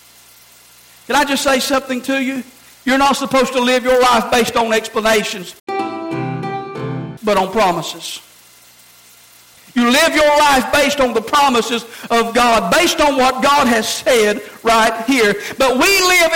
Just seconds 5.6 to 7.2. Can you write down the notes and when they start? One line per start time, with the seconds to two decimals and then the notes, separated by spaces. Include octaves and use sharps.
5.69 G4
5.79 E4
6.11 D2 C3 E3 G4
6.43 G4
6.75 D2 C3 E3 A4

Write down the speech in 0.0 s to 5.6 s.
Can I just say something to you? You're not supposed to live your life based on explanations,